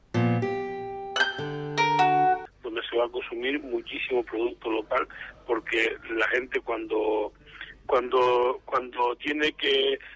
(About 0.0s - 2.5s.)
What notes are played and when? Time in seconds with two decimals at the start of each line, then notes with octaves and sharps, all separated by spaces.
0.14 A#2 F3 B3
0.42 G4
1.16 F#6 G6
1.38 D3
1.78 A#4
1.99 F#4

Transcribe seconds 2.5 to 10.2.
donde se va a consumir muchísimo producto local porque la gente cuando cuando cuando tiene que,